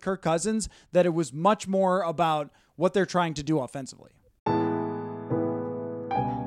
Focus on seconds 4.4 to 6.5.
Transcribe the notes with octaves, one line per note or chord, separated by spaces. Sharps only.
A2 E3 G#3 B3 A5
A2 E3 G#3 B3
G5
C#2 B2 G3 G#5